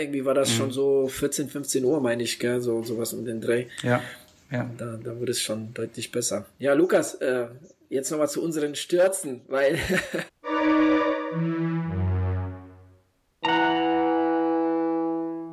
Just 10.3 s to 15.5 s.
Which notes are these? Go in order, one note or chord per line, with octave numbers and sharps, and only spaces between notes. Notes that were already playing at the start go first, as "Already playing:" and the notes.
D#4 B4 C#5 D5 A#5 D6
E3
F#2
E3 F#5 A#5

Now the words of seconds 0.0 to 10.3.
irgendwie war das mhm. schon so 14, 15 Uhr, meine ich, gell? so sowas um den Dreh. Ja. Ja. Da, da wurde es schon deutlich besser. Ja, Lukas, äh, jetzt nochmal zu unseren Stürzen, weil